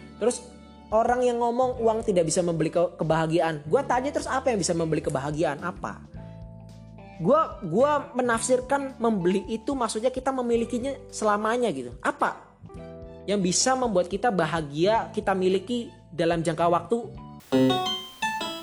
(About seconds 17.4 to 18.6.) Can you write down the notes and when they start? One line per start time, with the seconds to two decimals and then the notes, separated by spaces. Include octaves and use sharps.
17.53 C3
17.70 F#4
17.86 C6
18.22 A5
18.41 E4